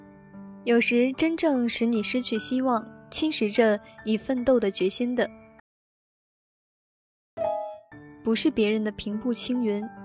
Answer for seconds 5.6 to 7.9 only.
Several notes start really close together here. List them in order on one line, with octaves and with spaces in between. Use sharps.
E5 D#5 G#5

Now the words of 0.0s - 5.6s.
有时真正使你失去希望。侵蚀着你奋斗的决心的，